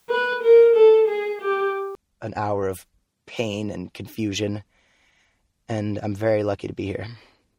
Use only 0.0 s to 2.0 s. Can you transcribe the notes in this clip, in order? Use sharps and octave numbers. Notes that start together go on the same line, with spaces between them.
B4
A#4
A4
G#4
G4